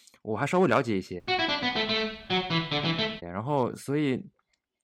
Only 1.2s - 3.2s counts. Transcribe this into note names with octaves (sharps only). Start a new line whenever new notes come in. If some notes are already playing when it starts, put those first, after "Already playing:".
F#4
E4
D4
B3
A3
A3
F#3
E3
D3
E3
A3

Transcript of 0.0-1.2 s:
我还稍微了解一些。